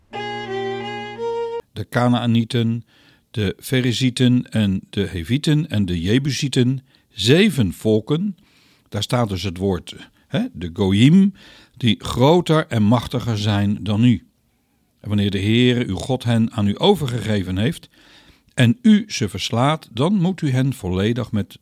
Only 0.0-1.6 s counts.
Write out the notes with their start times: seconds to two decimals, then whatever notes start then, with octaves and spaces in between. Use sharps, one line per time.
0.13 A#2 G#4
0.49 G4
0.83 G#4
1.18 A#4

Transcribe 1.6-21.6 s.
de Canaanieten, de Ferezieten en de Hevieten en de Jebusieten, zeven volken, daar staat dus het woord, hè, de Goyim, die groter en machtiger zijn dan u. En wanneer de Heere uw God hen aan u overgegeven heeft en u ze verslaat, dan moet u hen volledig met